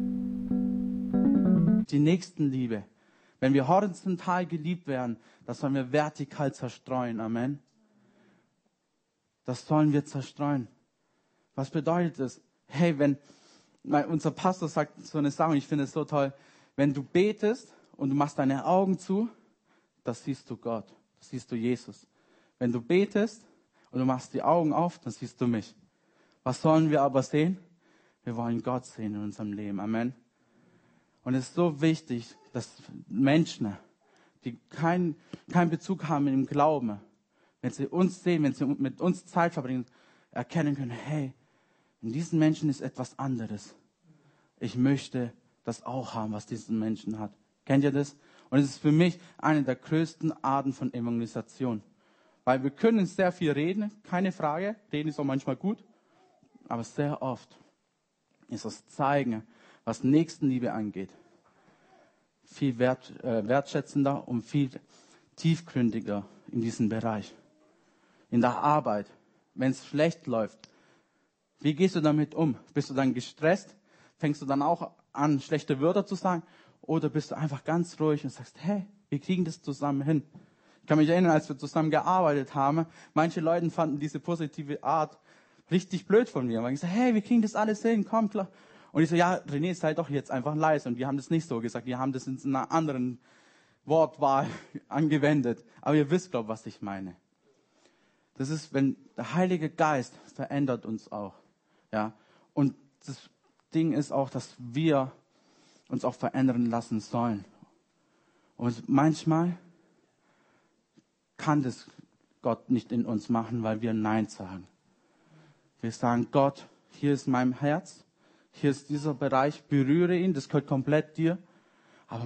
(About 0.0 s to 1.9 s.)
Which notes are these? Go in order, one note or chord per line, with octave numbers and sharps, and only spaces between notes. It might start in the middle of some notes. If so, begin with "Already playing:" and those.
Already playing: G3 B3
G3 B3
G3 B3
A3 C#4
G3 B3
F#3 A3
E3 G3
F#3 A3